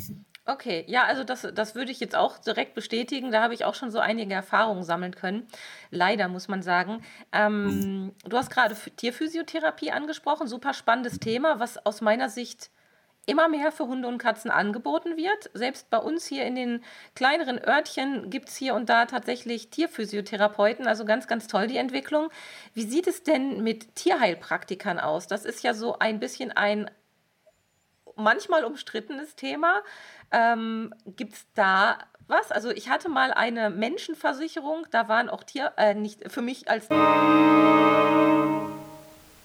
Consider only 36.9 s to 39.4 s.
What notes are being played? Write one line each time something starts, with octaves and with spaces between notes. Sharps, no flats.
G#2 D3 D#4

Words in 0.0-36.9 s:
Okay, ja, also das, das würde ich jetzt auch direkt bestätigen. Da habe ich auch schon so einige Erfahrungen sammeln können. Leider muss man sagen. Ähm, mhm. Du hast gerade Tierphysiotherapie angesprochen, super spannendes Thema, was aus meiner Sicht immer mehr für Hunde und Katzen angeboten wird. Selbst bei uns hier in den kleineren Örtchen gibt es hier und da tatsächlich Tierphysiotherapeuten. Also ganz, ganz toll die Entwicklung. Wie sieht es denn mit Tierheilpraktikern aus? Das ist ja so ein bisschen ein manchmal umstrittenes Thema. Ähm, Gibt es da was? Also ich hatte mal eine Menschenversicherung, da waren auch Tier, äh, nicht für mich als